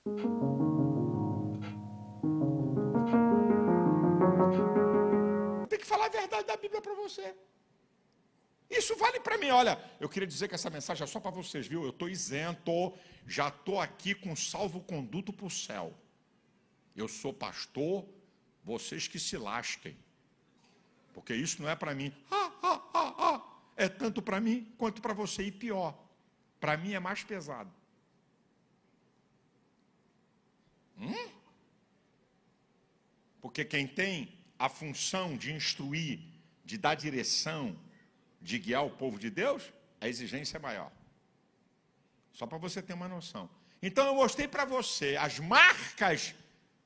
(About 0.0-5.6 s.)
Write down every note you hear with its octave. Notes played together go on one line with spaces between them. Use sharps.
G#3
A#3
C#3
D#3
C#3
A#2
G#2
G#2
D#3
C#3
C3
G#3
A#3
A#3
G#3
G#3
F3
D#3
F3
F#3
F#3
G#3
G#3
G#3
G#3